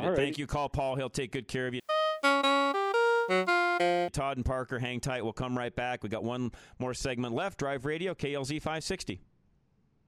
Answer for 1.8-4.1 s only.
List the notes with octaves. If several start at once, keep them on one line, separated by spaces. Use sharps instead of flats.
D#5
C#4
C#4
G4
A#4
F#3
F4
F3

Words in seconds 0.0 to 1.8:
All right. Thank you. Call Paul. He'll take good care of you.